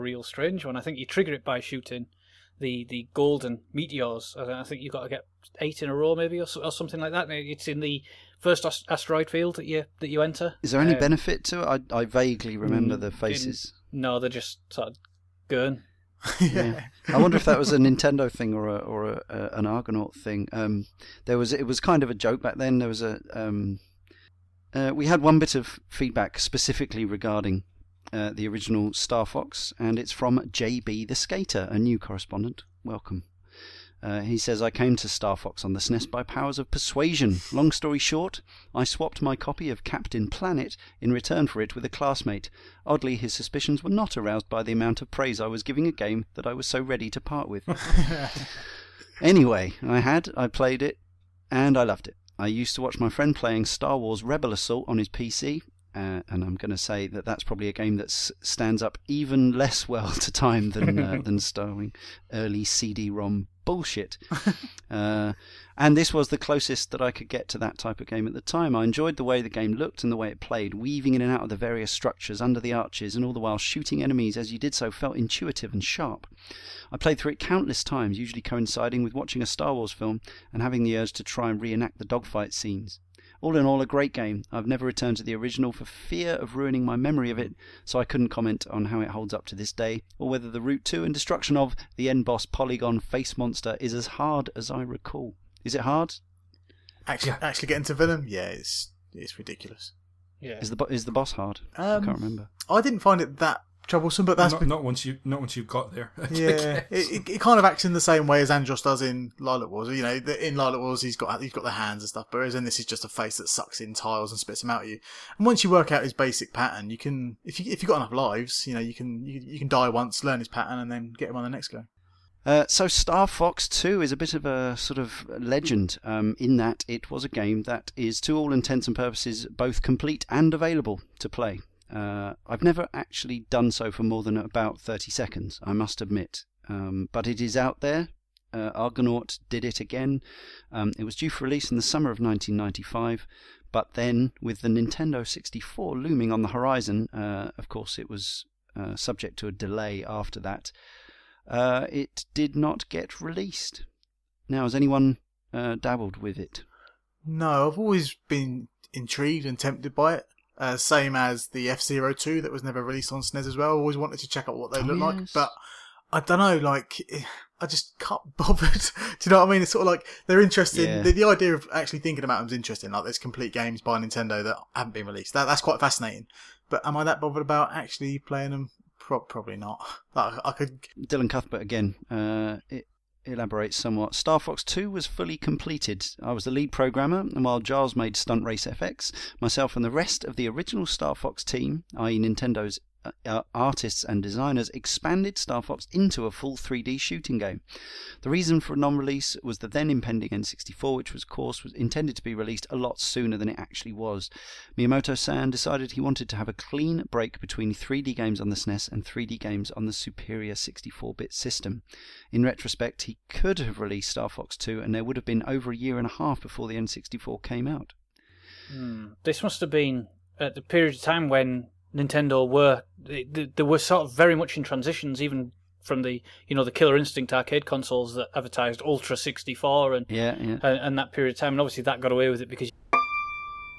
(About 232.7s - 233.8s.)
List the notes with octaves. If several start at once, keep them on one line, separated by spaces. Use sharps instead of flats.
D6